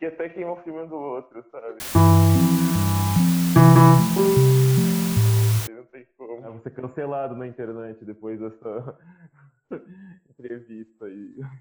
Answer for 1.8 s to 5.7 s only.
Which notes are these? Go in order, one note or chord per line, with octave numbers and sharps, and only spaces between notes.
G2 E3
F3 C4
G2
F3 C4
C3 E3
E3
F3 A3
G3
C3
F3 A3
A2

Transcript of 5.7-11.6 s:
Não tem como. É você cancelado na internet depois dessa entrevista aí.